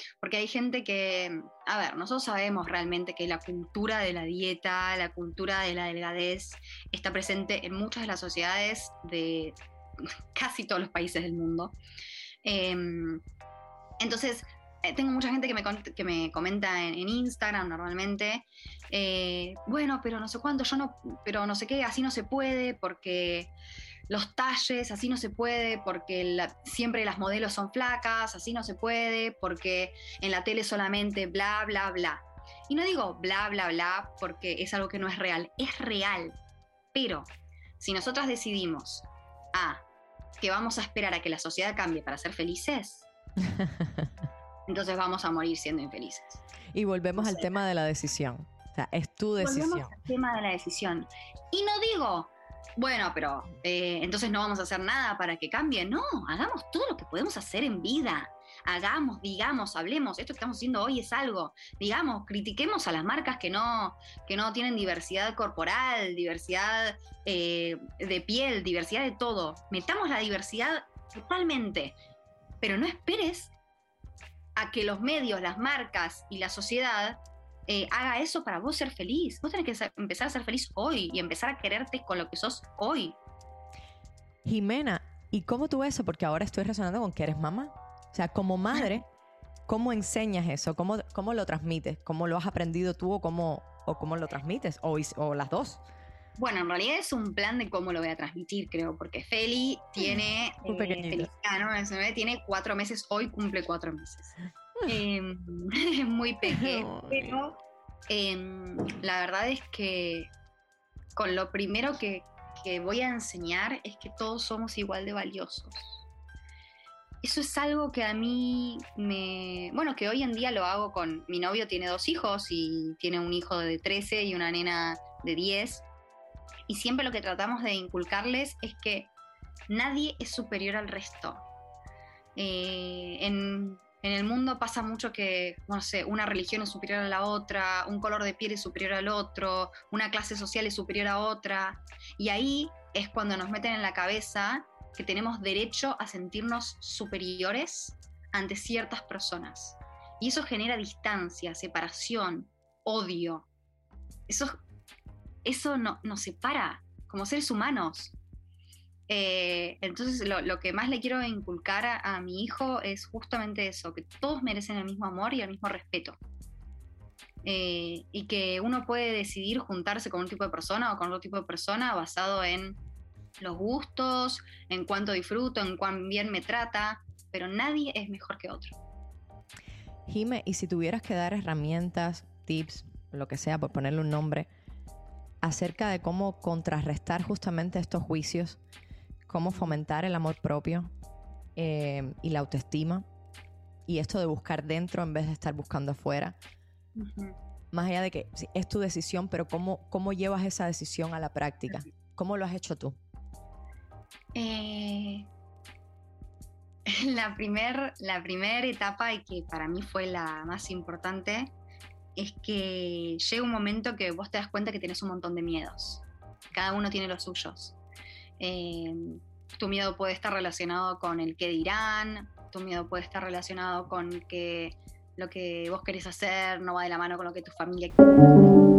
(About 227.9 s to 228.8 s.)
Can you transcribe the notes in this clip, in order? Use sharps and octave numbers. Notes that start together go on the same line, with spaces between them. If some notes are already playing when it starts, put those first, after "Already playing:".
C#4
D3
G3
D4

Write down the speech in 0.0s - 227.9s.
porque hay gente que, a ver, nosotros sabemos realmente que la cultura de la dieta, la cultura de la delgadez, está presente en muchas de las sociedades de, casi todos los países del mundo. Em, entonces, tengo mucha gente que me, que me comenta en, Instagram normalmente, eh, bueno, pero no sé cuánto, yo no, pero no sé qué, así no se puede porque los talles, así no se puede, porque siempre las modelos son flacas, así no se puede, porque en la tele solamente bla, bla, bla. Y no digo bla, bla, bla porque es algo que no es real, es real. Pero si nosotras decidimos, ah, que vamos a esperar a que la sociedad cambie para ser felices, entonces vamos a morir siendo infelices. Y volvemos al tema de la decisión. O sea, es tu decisión. Volvemos al tema de la decisión. Y no digo, bueno, pero eh, entonces no vamos a hacer nada para que cambie. No, hagamos todo lo que podemos hacer en vida. Hagamos, digamos, hablemos. Esto que estamos haciendo hoy es algo. Digamos, critiquemos a las marcas que no, que no tienen diversidad corporal, diversidad eh, de piel, diversidad de todo. Metamos la diversidad totalmente. Pero no esperes a que los medios, las marcas y la sociedad eh, haga eso para vos ser feliz. Vos tenés que empezar a ser feliz hoy y empezar a quererte con lo que sos hoy. Jimena, ¿y cómo tú eso? Porque ahora estoy resonando con que eres mamá. O sea, como madre, ¿cómo enseñas eso? ¿Cómo, cómo lo transmites? ¿Cómo lo has aprendido tú o cómo, o cómo lo transmites? O, o las dos. Bueno, en realidad es un plan de cómo lo voy a transmitir, creo, porque Feli tiene. Un eh, ¿no? Tiene cuatro meses, hoy cumple cuatro meses. eh, muy pequeño, pero em, la verdad es que con lo primero que, voy a enseñar es que todos somos igual de valiosos. Eso es algo que a mí me... Bueno, que hoy en día lo hago con... Mi novio tiene dos hijos y tiene un hijo de 13 y una nena de 10. Y siempre lo que tratamos de inculcarles es que nadie es superior al resto. Eh, en, el mundo pasa mucho que, no sé, una religión es superior a la otra, un color de piel es superior al otro, una clase social es superior a otra. Y ahí es cuando nos meten en la cabeza que tenemos derecho a sentirnos superiores ante ciertas personas. Y eso genera distancia, separación, odio. Eso, eso no, nos separa como seres humanos. Eh, entonces, lo, que más le quiero inculcar a, mi hijo es justamente eso, que todos merecen el mismo amor y el mismo respeto. Eh, y que uno puede decidir juntarse con un tipo de persona o con otro tipo de persona basado en los gustos, en cuánto disfruto, en cuán bien me trata, pero nadie es mejor que otro. Jime, y si tuvieras que dar herramientas, tips, lo que sea, por ponerle un nombre, acerca de cómo contrarrestar justamente estos juicios cómo fomentar el amor propio eh, y la autoestima. Y esto de buscar dentro en vez de estar buscando afuera. Más allá de que es tu decisión, pero ¿cómo, ¿cómo llevas esa decisión a la práctica? ¿Cómo lo has hecho tú? Eh, la primera la primer etapa y que para mí fue la más importante es que llega un momento que vos te das cuenta que tienes un montón de miedos. Cada uno tiene los suyos. Eh, tu miedo puede estar relacionado con el que dirán, tu miedo puede estar relacionado con que lo que vos querés hacer no va de la mano con lo que tu familia